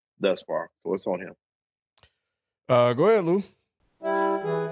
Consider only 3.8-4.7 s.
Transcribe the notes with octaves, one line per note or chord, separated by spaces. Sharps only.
G3 E4
E3 G#4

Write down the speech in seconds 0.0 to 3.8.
thus far. So it's on him. Uh, go ahead, Lou.